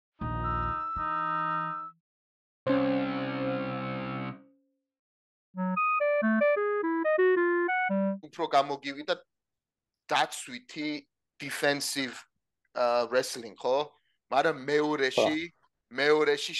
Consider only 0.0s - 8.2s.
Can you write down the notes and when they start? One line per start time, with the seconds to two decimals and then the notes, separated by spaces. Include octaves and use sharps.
0.21 A#1 D#2 D#4
0.44 E6
0.96 E3 D#4
2.67 C2 C#4 C5
5.57 F#3
5.77 D#6
6.01 D5
6.22 A3
6.41 D5
6.57 G#4
6.83 E4
7.04 D#5
7.19 F#4
7.37 F4
7.68 F#5
7.90 G3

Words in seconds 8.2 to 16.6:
უფრო გამოგივიდა დაცვითი defensive uh wrestling ხო? მაგრამ მეორეში მეორეში